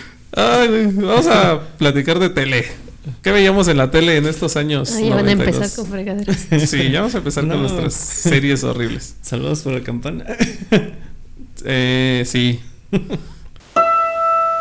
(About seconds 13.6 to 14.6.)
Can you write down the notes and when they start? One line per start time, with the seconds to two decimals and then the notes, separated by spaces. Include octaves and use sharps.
13.76 E5